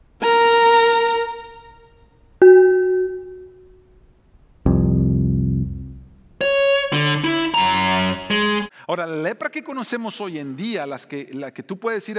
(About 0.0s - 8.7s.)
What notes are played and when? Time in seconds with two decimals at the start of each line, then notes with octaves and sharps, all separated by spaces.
0.23 A#4 A#5
2.42 F#4
4.66 C2 F2
6.41 C#5
6.93 D3
7.24 E4
7.54 F#2 A#5
8.31 G#3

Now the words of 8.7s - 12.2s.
Ahora, la lepra que conocemos hoy en día, las que, la que tú puedes ir